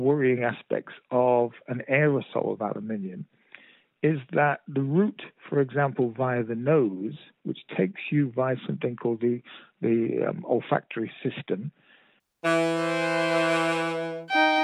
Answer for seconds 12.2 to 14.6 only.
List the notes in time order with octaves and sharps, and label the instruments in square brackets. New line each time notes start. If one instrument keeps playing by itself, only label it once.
[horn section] E3
[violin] C5
D#4 G5